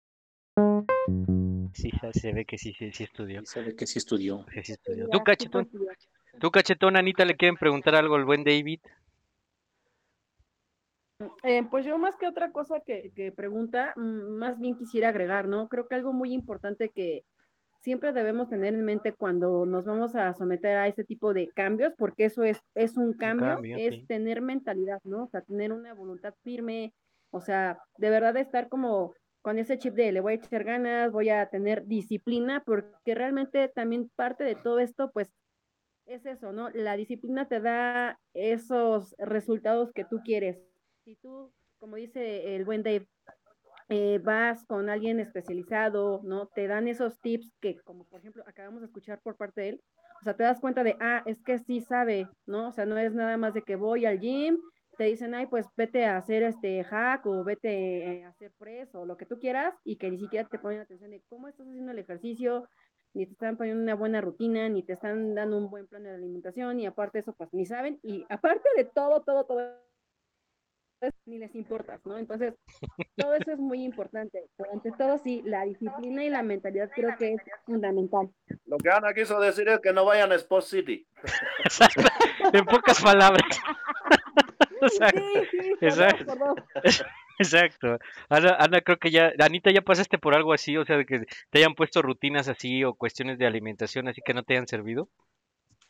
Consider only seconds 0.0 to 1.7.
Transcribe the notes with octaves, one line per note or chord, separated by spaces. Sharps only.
G#3
C5
F#2
F#2